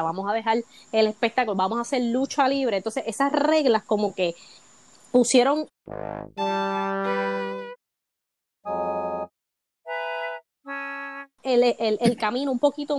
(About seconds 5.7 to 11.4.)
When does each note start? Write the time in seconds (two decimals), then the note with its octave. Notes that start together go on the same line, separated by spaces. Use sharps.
5.87 G#1
6.38 G3 A5
7.04 B4
8.66 F2 F#3 G#3 G#5 D#6
9.86 B4 E5 G#5 A#5
10.66 C#4 A5 E6